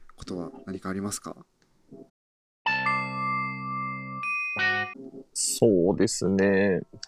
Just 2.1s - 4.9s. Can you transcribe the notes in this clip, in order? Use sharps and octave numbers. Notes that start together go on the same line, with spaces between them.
C2 A5
D6 C7
D#7
G#2 F#4